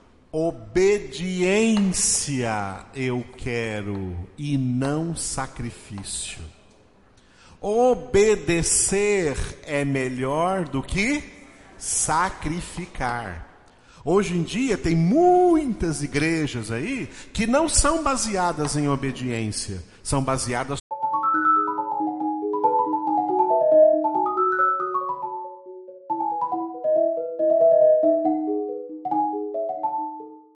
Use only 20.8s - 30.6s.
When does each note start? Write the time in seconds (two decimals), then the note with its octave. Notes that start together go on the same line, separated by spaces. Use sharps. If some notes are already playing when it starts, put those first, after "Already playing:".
20.91 C#5 A5
21.03 A5
21.13 D#4 C#6
21.23 E6
21.34 D#4 F#6
21.45 E6
21.56 G#4 D#6
21.67 B5
21.78 C#5 A5
21.92 G#5
22.00 D#4
22.07 F#5
22.20 D#4 G#5
22.42 G#4
22.53 B5
22.64 B4 A5
22.79 B5
22.86 D#4
22.93 A5
23.07 D#4 G#5
23.17 F#5
23.28 F#4 G#5
23.39 A5
23.50 B4 E5
23.61 D#5
23.72 D#4 D#5
23.82 E5
23.93 D#4
24.04 A5
24.15 F#4 G#5
24.26 D#6
24.36 F#4 E6
24.52 F#6
24.59 C#5 E6
24.79 F#4 D#6
24.94 C#6
25.01 C#5
25.09 B5
25.22 F#4 A5
25.44 C#5
25.66 F#4
25.88 C#5
26.10 E4 A5
26.20 G#5
26.31 B4 G#5
26.41 B5
26.52 E4 F#5
26.74 B4
26.84 D#5
26.95 E4 E5
27.17 B4
27.39 E4 D#5
27.50 E5
27.60 B4 E5
27.71 D#5
27.81 B4 D#5
28.03 D#4 E5
28.25 D#4 F#5
28.47 G#4
28.69 B4
28.89 D#4
29.05 F#5
29.11 D#4 G#5
29.33 G#4
29.54 C#5 E5
29.69 F#5
29.77 D#4
29.83 A5
29.98 D#4
30.20 A4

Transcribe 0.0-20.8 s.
Obediência eu quero e não sacrifício. Obedecer é melhor do que sacrificar. Hoje em dia tem muitas igrejas aí que não são baseadas em obediência, são baseadas